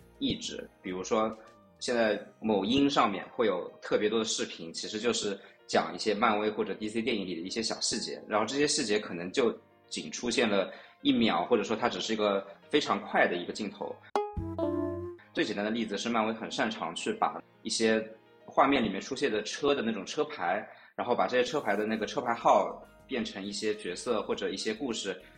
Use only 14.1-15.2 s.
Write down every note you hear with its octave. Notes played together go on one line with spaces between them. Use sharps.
G#4
F#2 E4
D4 E4 F4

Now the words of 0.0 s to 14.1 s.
意志？比如说，现在某音上面会有特别多的视频，其实就是讲一些漫威或者 DC 电影里的一些小细节。然后这些细节可能就仅出现了一秒，或者说它只是一个非常快的一个镜头。